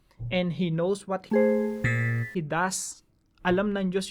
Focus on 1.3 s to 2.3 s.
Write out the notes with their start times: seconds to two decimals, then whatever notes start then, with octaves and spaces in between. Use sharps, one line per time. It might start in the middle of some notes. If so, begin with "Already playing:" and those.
1.31 A3 G#4 C5
1.84 A#2 A6 B6